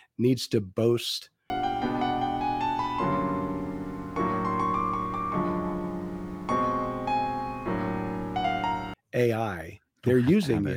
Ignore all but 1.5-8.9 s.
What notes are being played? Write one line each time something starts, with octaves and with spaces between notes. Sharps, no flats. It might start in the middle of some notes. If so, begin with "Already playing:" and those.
Already playing: A#2 G3 B3 D4 F5 F#5
G5
B2 G#3 B3 D4 G5
F#5
G5
G#5
A5
B5
G2 D3 F#3 A#3 C#4 C6
A2 F#3 A#3 D4 C#6
C6
C#6
D6
C#6
D6
F#2 D3 F3 G#3 C#6
B2 G#3 C4 C#6
G#5
A2 F#3 A#3 D4
F#5
F5
A#5